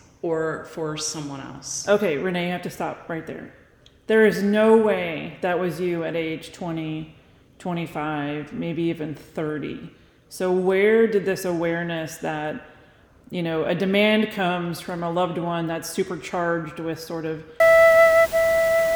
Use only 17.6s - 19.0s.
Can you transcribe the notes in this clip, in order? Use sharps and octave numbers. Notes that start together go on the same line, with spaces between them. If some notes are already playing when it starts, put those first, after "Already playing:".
Already playing: E5
E5